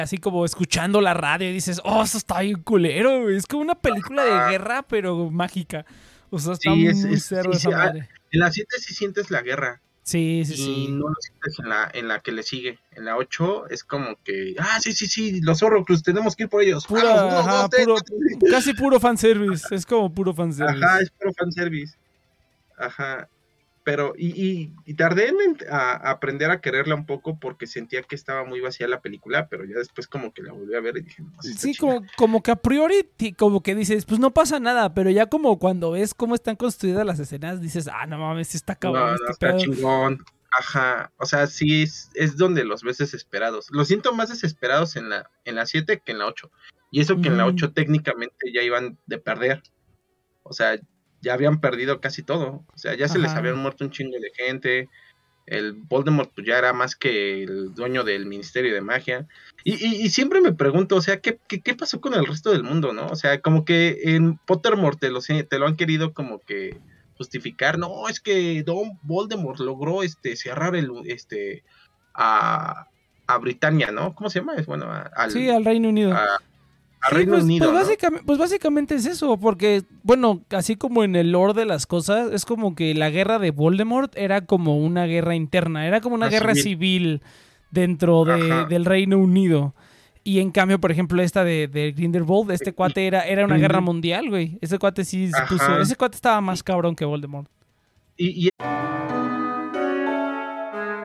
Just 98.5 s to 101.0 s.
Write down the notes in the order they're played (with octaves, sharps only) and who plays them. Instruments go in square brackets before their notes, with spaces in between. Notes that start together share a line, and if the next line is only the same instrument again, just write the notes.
[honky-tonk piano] F1 D4 [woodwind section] G2 D3 D5 [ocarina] F#5
[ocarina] D#4
[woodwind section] G#3 C4 D#6 [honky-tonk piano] B3
[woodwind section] C#4 [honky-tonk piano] F#4 [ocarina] D5
[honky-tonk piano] A4 [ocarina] E5
[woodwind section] G#3 [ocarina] E5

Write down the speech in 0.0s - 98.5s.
así como escuchando la radio y dices, oh, eso está bien culero, güey. Es como una película de guerra, pero mágica. O sea, está Sí, es- muy es- cerdo sí, esa sí, ah, madre. En la 7 sí sientes la guerra. Sí, sí, y sí. no lo sientes en la, en la que le sigue. En la 8 es como que. Ah, sí, sí, sí. Los Horrocrux, tenemos que ir por ellos. Pura, Vamos, uno, ajá, dos, tres, puro- casi puro fanservice. Es como puro fanservice. Ajá, es puro fanservice. Ajá. Pero, y, y, y tardé en ent- a, a aprender a quererla un poco porque sentía que estaba muy vacía la película, pero ya después como que la volví a ver y dije, no, sí, como, como que a priori, como que dices, pues no pasa nada, pero ya como cuando ves cómo están construidas las escenas, dices, ah, no mames, está cabrón no, este está pedo. chingón. Ajá, o sea, sí es, es donde los ves desesperados. Los siento más desesperados en la en la 7 que en la 8. Y eso que en la Ujú. 8 técnicamente ya iban de perder. O sea, ya habían perdido casi todo. O sea, ya se les habían muerto un chingo de gente. El Voldemort pues, ya era más que el dueño del Ministerio de Magia. Y, y- y siempre me pregunto, o sea, ¿qué, qué, qué pasó con el resto del mundo, no? O sea, como que en Pottermore te lo, te lo han querido como que justificar. No, es que Don Voldemort logró este cerrar el este a, a Britania, ¿no? ¿Cómo se llama? Es bueno, a- al, Sí, al Reino Unido. a- a Reino pues, Unido. pues, ¿no? básicamente, pues básicamente es eso, porque, bueno, así como en el lore de las cosas, es como que la guerra de Voldemort era como una guerra interna, era como una Una guerra civil, dentro de- del Reino Unido. Y en cambio, por ejemplo, esta de, de Grindelwald, este cuate era, era una guerra mundial, güey. Ese cuate sí se puso, ese cuate estaba más cabrón que Voldemort. y, y